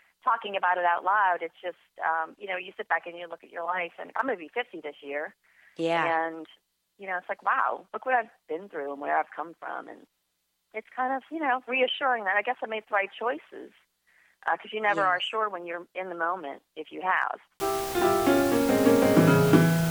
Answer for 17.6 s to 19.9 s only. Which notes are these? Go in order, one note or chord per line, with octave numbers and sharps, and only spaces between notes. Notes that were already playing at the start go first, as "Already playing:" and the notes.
Already playing: E4 G4
F4
E4 G4
C#4 F4
A#3 C#4
G#3 C4
A#3 C#4
G#3 C4
E3
C#3
E3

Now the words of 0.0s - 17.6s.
talking about it out loud, it's just, um, you know, you sit back and you look at your life, and I'm going to be 50 this year. Yeah. And, you know, it's like, wow, look what I've been through and where I've come from. And it's kind of, you know, reassuring that I guess I made the right choices because uh, you never are sure when you're in the moment if you have,